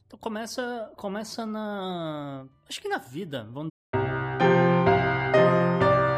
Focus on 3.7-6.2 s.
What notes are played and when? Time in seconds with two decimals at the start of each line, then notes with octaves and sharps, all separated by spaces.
3.93 C2
4.40 C3 F3 G5
4.86 C2 F5
5.34 C3 F3 D#5
5.80 C2 D5